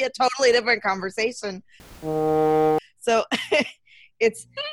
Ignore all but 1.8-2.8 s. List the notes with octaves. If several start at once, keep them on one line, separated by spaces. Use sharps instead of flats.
D#3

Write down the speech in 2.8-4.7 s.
So it's